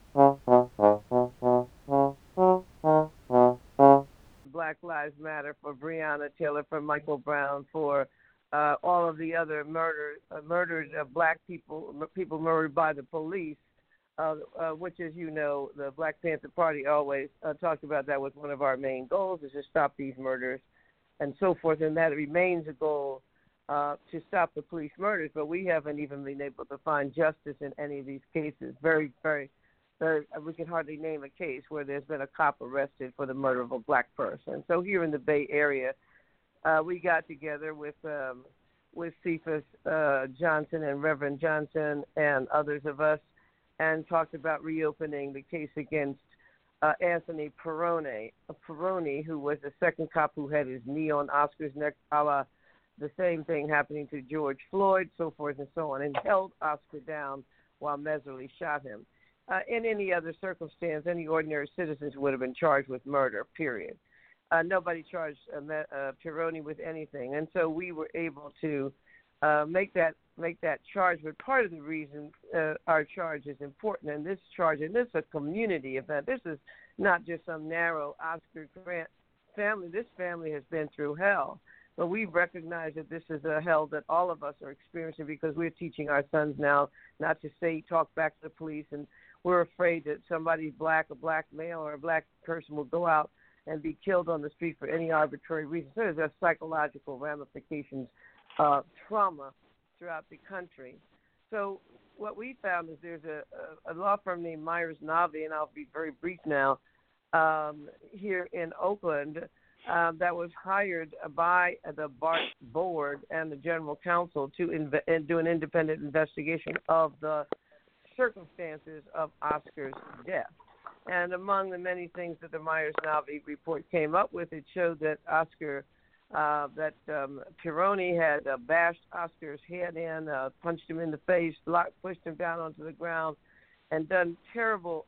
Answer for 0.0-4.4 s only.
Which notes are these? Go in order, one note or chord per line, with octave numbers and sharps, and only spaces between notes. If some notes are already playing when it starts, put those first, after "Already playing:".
C#3
B2
G#2
B2
B2
C#3
F#3
D#3
B2
C#3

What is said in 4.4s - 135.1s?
Black Lives Matter, for Breonna Taylor, for Michael Brown, for uh, all of the other murder, uh, murders of black people, people murdered by the police, uh, uh, which, as you know, the Black Panther Party always uh, talked about. That was one of our main goals: is to stop these murders and so forth, and that remains a goal uh, to stop the police murders. But we haven't even been able to find justice in any of these cases. Very, very, very. We can hardly name a case where there's been a cop arrested for the murder of a black person. So here in the Bay Area, uh, we got together with um, with Cephus uh, Johnson and Reverend Johnson and others of us, and talked about reopening the case against uh, Anthony Pirone, uh, Pirone, who was the second cop who had his knee on Oscar's neck, a la the same thing happening to George Floyd, so forth and so on, and held Oscar down while Mehserle shot him. Uh, in any other circumstance, any ordinary citizens would have been charged with murder, period. Uh, nobody charged uh, uh, Pirone with anything, and so we were able to uh, make that make that charge. But part of the reason uh, our charge is important, and this charge, and this is a community event. This is not just some narrow Oscar Grant family. This family has been through hell. But we recognize that this is a hell that all of us are experiencing because we're teaching our sons now not to say talk back to the police, and we're afraid that somebody's black, a black male, or a black person will go out and be killed on the street for any arbitrary reason. So there's a psychological ramifications, uh, trauma throughout the country. So what we found is there's a, a, law firm named Myers Nave, and I'll be very brief now, um, here in Oakland uh, that was hired by the BART board and the general counsel to inv- do an independent investigation of the circumstances of Oscar's death. And among the many things that the Myers Nave report came up with, it showed that Oscar uh, that um, Pirone had uh, bashed Oscar's head in, uh, punched him in the face, locked, pushed him down onto the ground, and done terrible